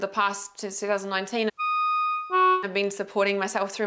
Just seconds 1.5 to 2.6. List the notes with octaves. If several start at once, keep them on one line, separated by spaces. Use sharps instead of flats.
D#6
F#4